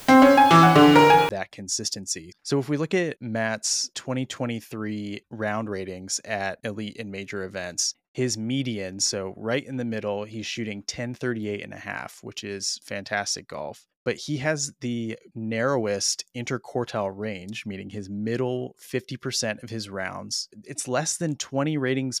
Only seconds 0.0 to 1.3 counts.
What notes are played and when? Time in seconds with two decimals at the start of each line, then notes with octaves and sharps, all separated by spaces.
0.08 C4
0.22 C#4
0.37 G#5
0.51 E3
0.63 F#5
0.76 D3
0.96 A#4
1.10 G#5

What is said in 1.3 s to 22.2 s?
that consistency. So if we look at Matt's 2023 round ratings at elite and major events, his median, so right in the middle, he's shooting 1038 and a half, which is fantastic golf. But he has the narrowest interquartile range, meaning his middle 50% of his rounds. It's less than 20 ratings